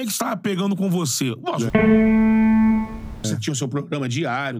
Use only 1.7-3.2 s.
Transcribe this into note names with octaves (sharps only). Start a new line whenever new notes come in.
A3